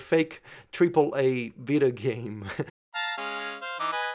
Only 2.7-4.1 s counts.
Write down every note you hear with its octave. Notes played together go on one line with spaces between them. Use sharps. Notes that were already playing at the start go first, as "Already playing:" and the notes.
F5 A5 A#5
G#3 C#4 F5
C5 F5
E3 D#4 D6
B4 D#5 G#5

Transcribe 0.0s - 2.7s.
fake AAA video game